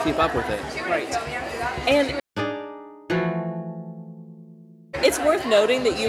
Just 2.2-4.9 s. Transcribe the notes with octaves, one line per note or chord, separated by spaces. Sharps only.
D4 D#4 G#4 D5
E3 F3 A3 F#4